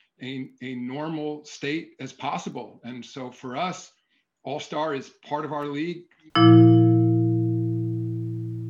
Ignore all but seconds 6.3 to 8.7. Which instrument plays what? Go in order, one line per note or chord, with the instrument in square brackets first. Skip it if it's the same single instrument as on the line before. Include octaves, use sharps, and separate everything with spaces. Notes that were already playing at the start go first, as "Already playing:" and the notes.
[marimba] A#2 F3 E4